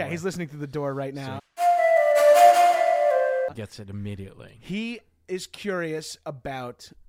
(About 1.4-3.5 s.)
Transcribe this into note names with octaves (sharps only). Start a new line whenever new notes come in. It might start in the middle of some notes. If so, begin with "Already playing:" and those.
F5
E5
D5
D5
F5
F5
E5
D5
C5